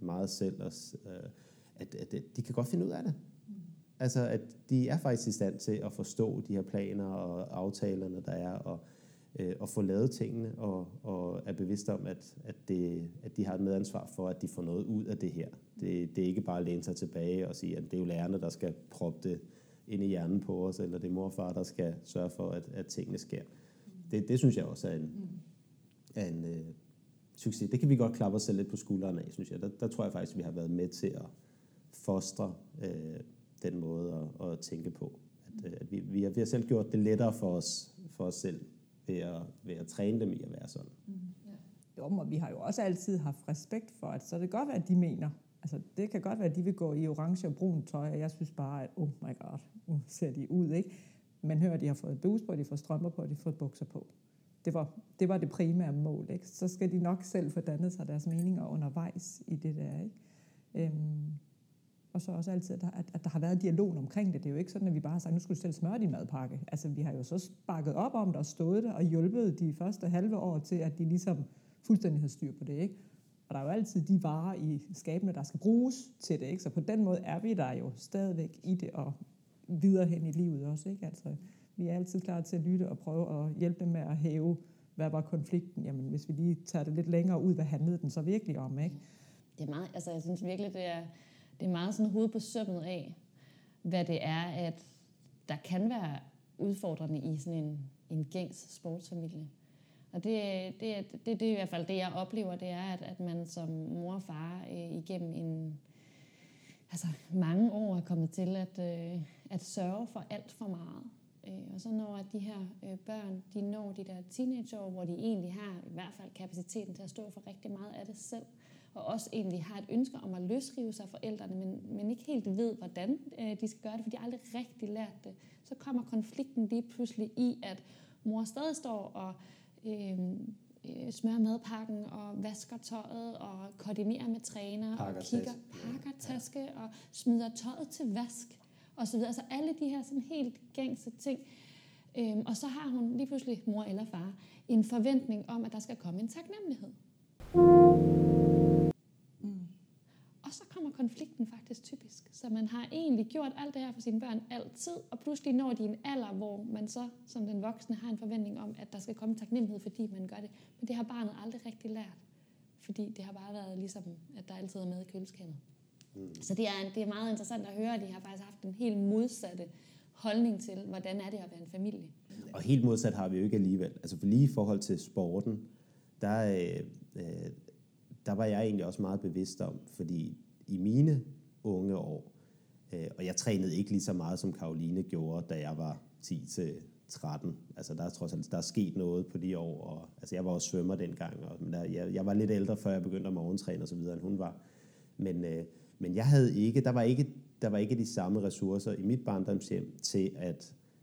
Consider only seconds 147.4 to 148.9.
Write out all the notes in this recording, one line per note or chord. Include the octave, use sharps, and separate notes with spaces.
F2 D#3 A#3 F4